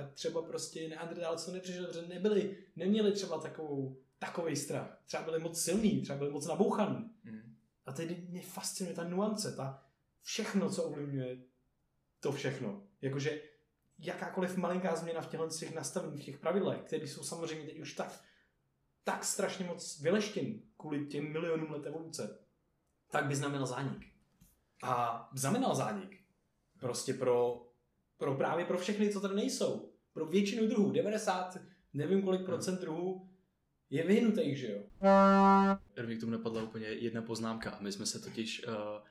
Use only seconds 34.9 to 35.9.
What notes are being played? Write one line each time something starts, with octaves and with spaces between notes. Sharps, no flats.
G3